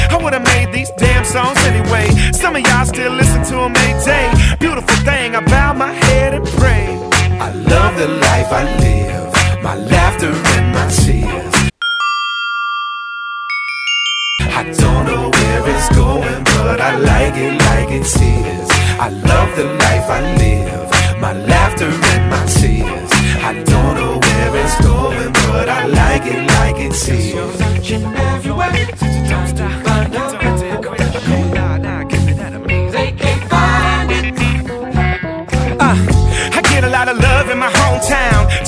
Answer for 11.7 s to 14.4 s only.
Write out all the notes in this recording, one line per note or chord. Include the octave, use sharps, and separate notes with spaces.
F6
D6
C#7
D7
F7
G7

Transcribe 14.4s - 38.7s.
I don't know where it's going, but I like it like it's his. I love the life I live, my laughter and my tears. I don't know where it's going, but I like it like it's his. everywhere, don't stop, find They can't find it. Uh, I get a lot of love in my hometown.